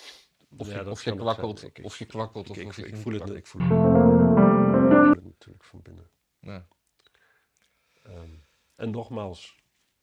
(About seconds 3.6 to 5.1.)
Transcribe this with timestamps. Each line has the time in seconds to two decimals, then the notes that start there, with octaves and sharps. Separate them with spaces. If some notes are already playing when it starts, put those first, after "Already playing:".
Already playing: F2 C3 F3
3.70 A3
3.84 C4
3.95 A#3
4.18 A3
4.37 G3
4.74 C4
4.91 D4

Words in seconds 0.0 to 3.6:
Of Ja, je, of je kan kwakkelt, zijn. Ik- ik- of je kwakkelt, Ik, of ik, of ik niet voel het, ik voel